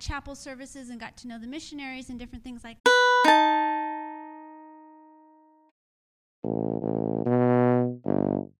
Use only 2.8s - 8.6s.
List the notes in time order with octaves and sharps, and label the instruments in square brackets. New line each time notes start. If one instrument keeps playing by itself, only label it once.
[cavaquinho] B4
D#4 A5
[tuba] A1
A1
B2
G1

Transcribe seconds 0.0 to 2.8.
chapel services and got to know the missionaries and different things like